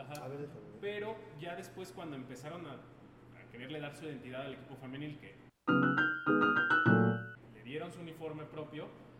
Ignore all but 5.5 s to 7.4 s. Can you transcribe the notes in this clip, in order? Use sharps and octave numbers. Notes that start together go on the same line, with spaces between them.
C#3 F#3 B3 D#6 F6
E6 F#6
F6 G6
D#3 G#3 B3 D#6 F6
D#6 F6
F6 G6
E6 F#6
A#2 F#3 A3 E6 F#6